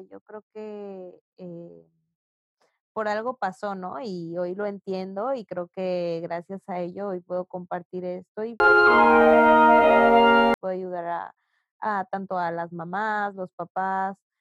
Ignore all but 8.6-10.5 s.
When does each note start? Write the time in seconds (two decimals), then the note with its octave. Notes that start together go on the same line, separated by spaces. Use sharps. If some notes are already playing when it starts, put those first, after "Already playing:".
Already playing: F4 G#4 C5 F6
8.86 A#3 D#4 A#4 C6
8.99 G#5
9.09 G5
9.21 D#5
9.33 F5
9.44 D#5
9.68 F5
9.79 A#3 C#4 G4 A#4 D#5
9.90 F5
10.02 F5
10.13 F5